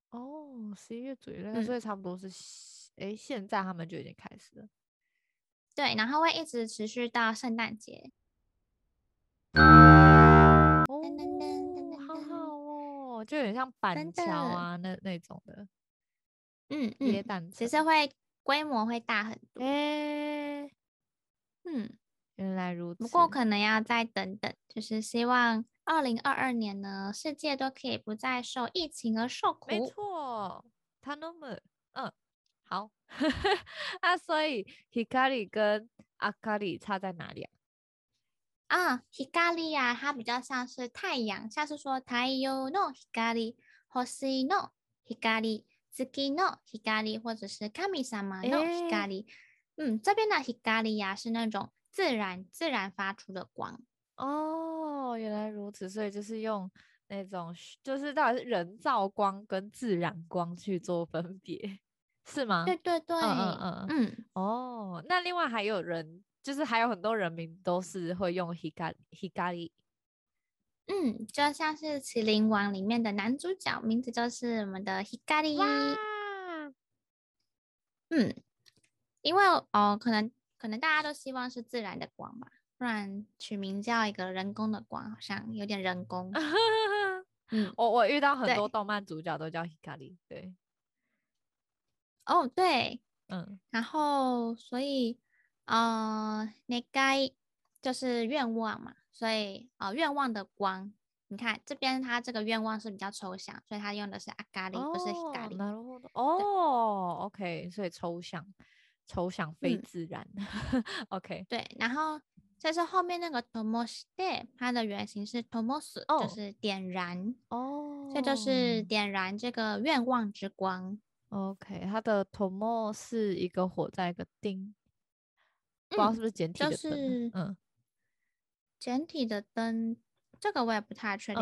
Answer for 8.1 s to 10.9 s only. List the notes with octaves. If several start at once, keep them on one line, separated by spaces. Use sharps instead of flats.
D#2 E6 F#6 G6